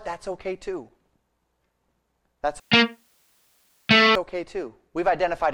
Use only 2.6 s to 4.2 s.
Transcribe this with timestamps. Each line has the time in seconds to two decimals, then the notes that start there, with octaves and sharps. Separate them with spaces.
2.73 A#3
3.91 A3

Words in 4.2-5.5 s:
okay too. We've identified